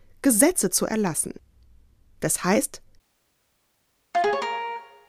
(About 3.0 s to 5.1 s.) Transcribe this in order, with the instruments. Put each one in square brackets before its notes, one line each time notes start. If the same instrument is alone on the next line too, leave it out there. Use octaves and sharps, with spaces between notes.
[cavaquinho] F4
G#4
C#5
A#4